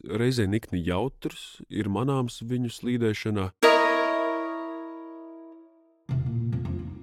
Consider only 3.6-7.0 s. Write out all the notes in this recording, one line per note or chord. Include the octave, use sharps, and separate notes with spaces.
E4 A#4 C#5 D#5
E1 C3
A#2
F2
F2 D4
D#4